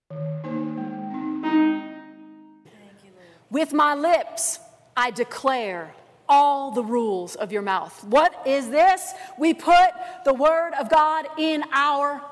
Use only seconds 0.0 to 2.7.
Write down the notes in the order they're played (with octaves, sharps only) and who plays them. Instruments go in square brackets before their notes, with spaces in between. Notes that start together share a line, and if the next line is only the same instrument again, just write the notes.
[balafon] D#3
A#3 D#4 C5
G#3
C4 D#4
[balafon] G#3 [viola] D#4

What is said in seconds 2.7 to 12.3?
Thank you, Lord. With my lips, I declare all the rules of your mouth. What is this? We put the word of God in our